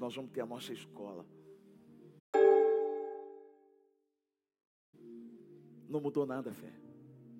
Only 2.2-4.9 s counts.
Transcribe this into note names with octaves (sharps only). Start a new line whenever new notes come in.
D4 G4 A4 D5 G5 E6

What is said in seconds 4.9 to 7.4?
Não mudou nada a fé,